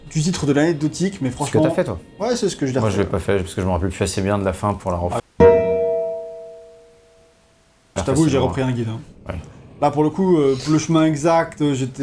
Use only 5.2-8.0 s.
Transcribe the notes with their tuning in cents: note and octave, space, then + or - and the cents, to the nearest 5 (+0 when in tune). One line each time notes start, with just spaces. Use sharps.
A#4 +15 E5 +0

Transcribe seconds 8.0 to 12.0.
Ah, je t'avoue, j'ai repris un guide. hein. Ouais. Là, pour le coup, euh, le chemin exact, euh, j'étais.